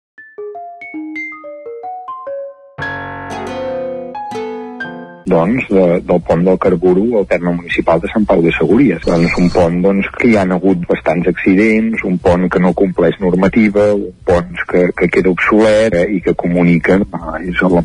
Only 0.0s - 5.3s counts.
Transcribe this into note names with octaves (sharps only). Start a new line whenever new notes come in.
A6
G#4
F5
C#7
D#4
C7
D#6
D5
A#4
F#5
C6
C#5
F#1 G#6
A3 F#4 G#4
F3 B3
G#5
B3 A4
F3 G6